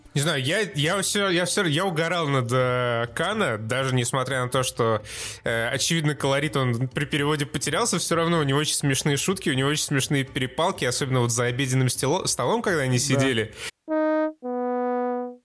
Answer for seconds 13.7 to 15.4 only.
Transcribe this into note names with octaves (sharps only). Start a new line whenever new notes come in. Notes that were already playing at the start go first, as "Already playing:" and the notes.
D#4
B3